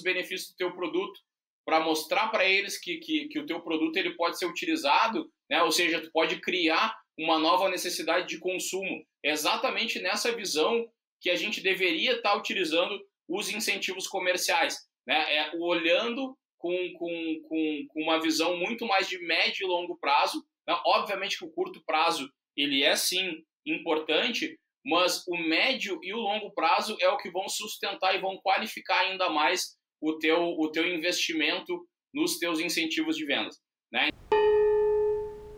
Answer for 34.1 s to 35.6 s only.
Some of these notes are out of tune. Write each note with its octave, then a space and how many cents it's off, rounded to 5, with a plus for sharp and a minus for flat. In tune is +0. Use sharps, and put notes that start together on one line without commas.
G#4 +25 A5 +0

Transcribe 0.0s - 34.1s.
benefícios do teu produto, para mostrar para eles que, que, que, o teu produto ele pode ser utilizado, né? ou seja, tu pode criar uma nova necessidade de consumo. É exatamente nessa visão que a gente deveria estar tá utilizando os incentivos comerciais, né? É olhando com, com, com, com uma visão muito mais de médio e longo prazo. Né? Obviamente que o curto prazo ele é sim importante, mas o médio e o longo prazo é o que vão sustentar e vão qualificar ainda mais o teu, o teu investimento nos teus incentivos de vendas. Né?